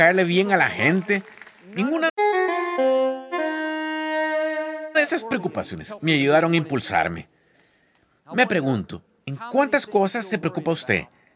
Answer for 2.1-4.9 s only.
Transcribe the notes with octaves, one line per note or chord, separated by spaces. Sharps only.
G#4
F#4
F4
C4
F4
D#4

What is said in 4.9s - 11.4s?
de esas preocupaciones me ayudaron a impulsarme. Me pregunto, ¿en cuántas cosas se preocupa usted